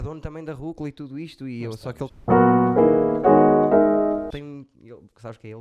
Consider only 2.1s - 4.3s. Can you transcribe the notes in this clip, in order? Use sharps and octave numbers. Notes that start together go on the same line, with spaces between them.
A#2 F#3 B3 F#4 A#4
D#3 A#3 E4 G#4 B4
D#3 G#3 B3 F#4 C#5
G#3 D#4 A#4 E5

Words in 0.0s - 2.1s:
dono também da Rúcula e tudo isto, e eu, só que ele